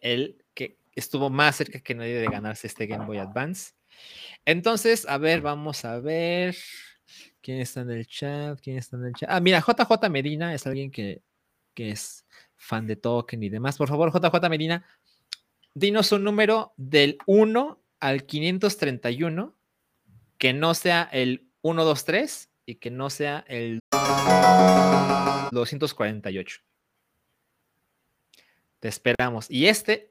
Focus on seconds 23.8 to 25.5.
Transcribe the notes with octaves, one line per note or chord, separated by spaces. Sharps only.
C#3 D5
C#5
C#3
C#5
F#2 B4
F#3 B4
F#2
C#5
C#3
C#3
C#3
C#3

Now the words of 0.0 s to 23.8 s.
el que estuvo más cerca que nadie de ganarse este Game Boy Advance. Entonces, a ver, vamos a ver. ¿Quién está en el chat? ¿Quién está en el chat? Ah, mira, JJ Medina es alguien que, que es fan de Token y demás. Por favor, JJ Medina, dinos un número del 1 al 531 que no sea el 123 y que no sea el